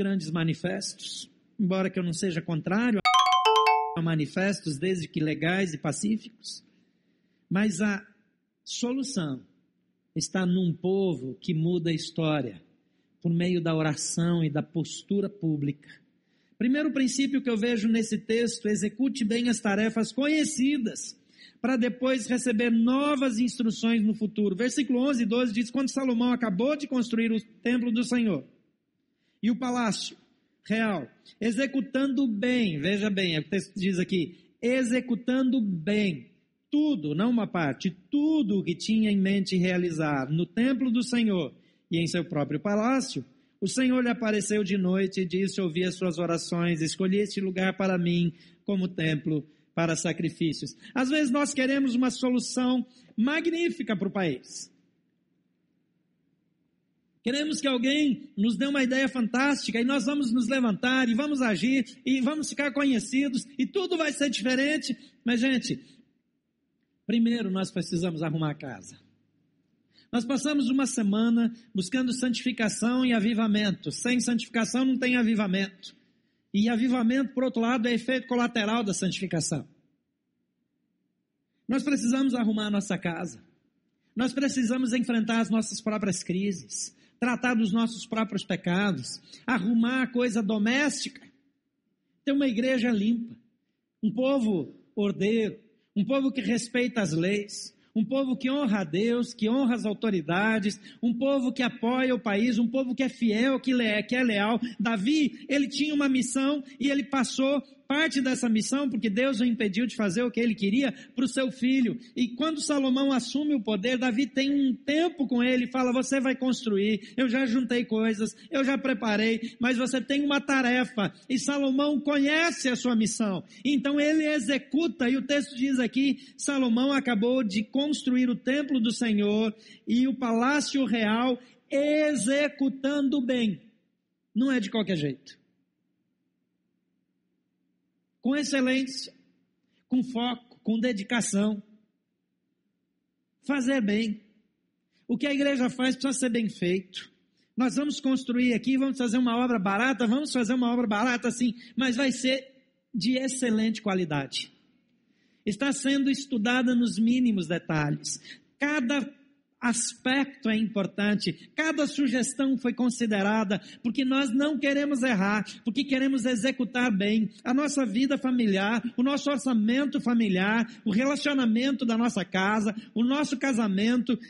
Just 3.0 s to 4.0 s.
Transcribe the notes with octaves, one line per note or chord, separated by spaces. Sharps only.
F#5 D#6
C6
C#6
F#5
C6
A4 A5
C6
F#5 A5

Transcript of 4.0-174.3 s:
a manifestos, desde que legais e pacíficos, mas a solução está num povo que muda a história por meio da oração e da postura pública Primeiro princípio que eu vejo nesse texto, execute bem as tarefas conhecidas, para depois receber novas instruções no futuro. Versículo 11 e 12 diz, quando Salomão acabou de construir o templo do Senhor e o palácio real, executando bem, veja bem, o texto diz aqui, executando bem, tudo, não uma parte, tudo o que tinha em mente realizar no templo do Senhor e em seu próprio palácio, o Senhor lhe apareceu de noite e disse: Ouvi as suas orações, escolhi este lugar para mim como templo para sacrifícios. Às vezes nós queremos uma solução magnífica para o país. Queremos que alguém nos dê uma ideia fantástica e nós vamos nos levantar e vamos agir e vamos ficar conhecidos e tudo vai ser diferente. Mas, gente, primeiro nós precisamos arrumar a casa. Nós passamos uma semana buscando santificação e avivamento. Sem santificação não tem avivamento. E avivamento, por outro lado, é efeito colateral da santificação. Nós precisamos arrumar a nossa casa. Nós precisamos enfrentar as nossas próprias crises, tratar dos nossos próprios pecados, arrumar a coisa doméstica, ter uma igreja limpa, um povo ordeiro, um povo que respeita as leis, um povo que honra a Deus, que honra as autoridades, um povo que apoia o país, um povo que é fiel, que é, que é leal. Davi, ele tinha uma missão e ele passou parte dessa missão, porque Deus o impediu de fazer o que ele queria, para o seu filho. E quando Salomão assume o poder, Davi tem um tempo com ele fala: Você vai construir, eu já juntei coisas, eu já preparei, mas você tem uma tarefa. E Salomão conhece a sua missão. Então ele executa, e o texto diz aqui: Salomão acabou de construir o templo do Senhor e o palácio real, executando bem. Não é de qualquer jeito com excelência, com foco, com dedicação. fazer bem. O que a igreja faz precisa ser bem feito. Nós vamos construir aqui, vamos fazer uma obra barata, vamos fazer uma obra barata sim, mas vai ser de excelente qualidade. Está sendo estudada nos mínimos detalhes. Cada aspecto é importante, cada sugestão foi considerada, porque nós não queremos errar, porque queremos executar bem a nossa vida familiar, o nosso orçamento familiar, o relacionamento da nossa casa, o nosso casamento,